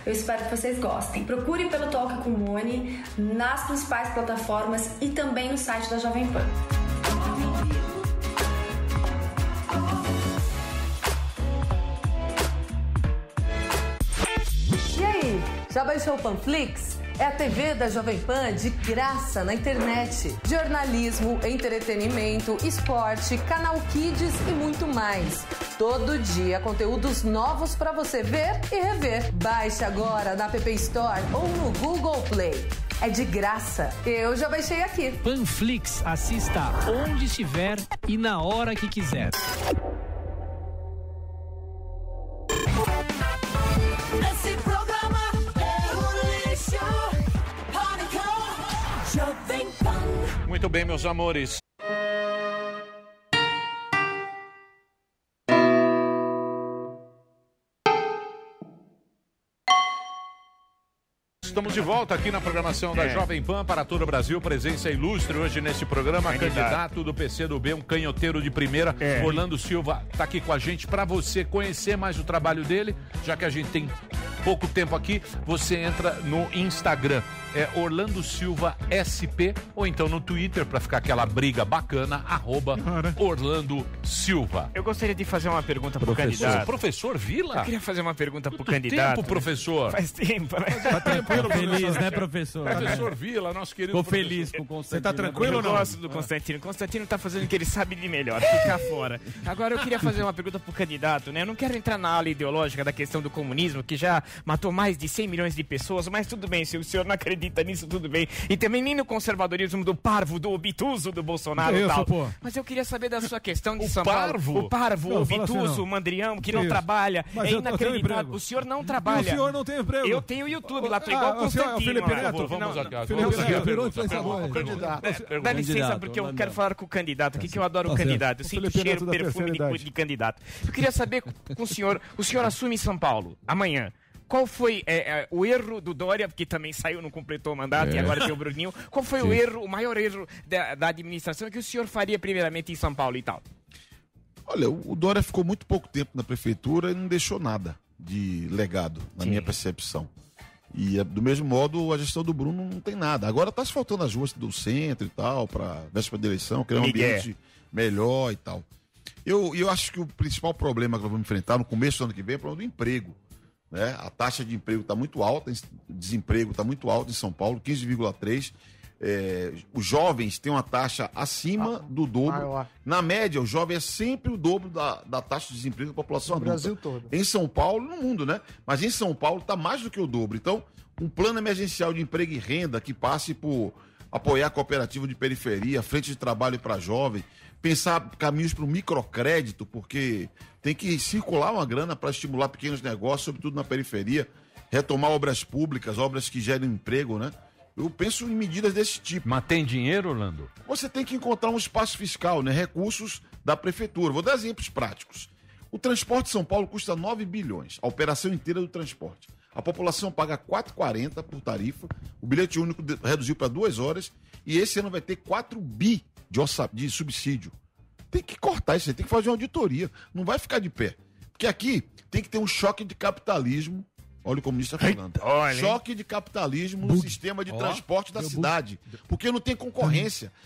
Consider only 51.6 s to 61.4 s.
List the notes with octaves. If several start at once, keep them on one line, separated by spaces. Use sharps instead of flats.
G#3 D#5
A#4
G4
B2 E4
G#4 A4 G5
F#5 C#6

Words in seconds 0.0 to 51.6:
Eu espero que vocês gostem. Procure pelo Talk com Moni nas principais plataformas e também no site da Jovem Pan. E aí, já baixou o Panflix? É a TV da Jovem Pan de graça na internet. Jornalismo, entretenimento, esporte, canal Kids e muito mais. Todo dia conteúdos novos para você ver e rever. Baixe agora na App Store ou no Google Play. É de graça. Eu já baixei aqui. Panflix, assista onde estiver e na hora que quiser. Muito bem, meus amores.